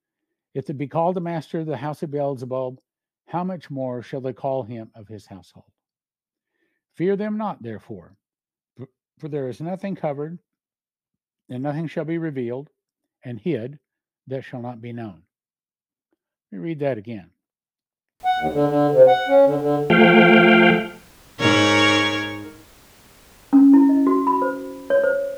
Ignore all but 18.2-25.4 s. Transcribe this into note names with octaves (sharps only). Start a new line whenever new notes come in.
F#5
D#2
D3
D3
C3
F#5
C#4
D3
D3
F3 A3 F5 G5
G#2 A#4 C#5
C#4
E4
D#5
F#4
B5
C5
C#5
C5